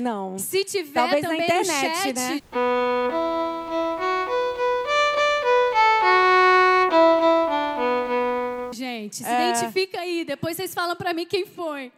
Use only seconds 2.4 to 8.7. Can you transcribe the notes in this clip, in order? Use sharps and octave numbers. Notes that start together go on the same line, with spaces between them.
B3
E4
E4
F#4
B4
B4
D5
D5
B4
A4
F#4
E4
E4
D4
B3
B3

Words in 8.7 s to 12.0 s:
gente. Se É. identifica aí. Depois vocês falam para mim quem foi.